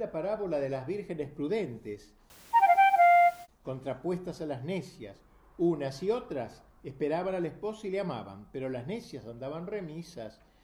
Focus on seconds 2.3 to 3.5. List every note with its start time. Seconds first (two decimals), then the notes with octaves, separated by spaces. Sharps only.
2.53 A#5
2.61 G5
2.68 F5
2.76 G5
2.93 G5
2.97 F5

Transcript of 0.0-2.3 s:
la parábola de las vírgenes prudentes,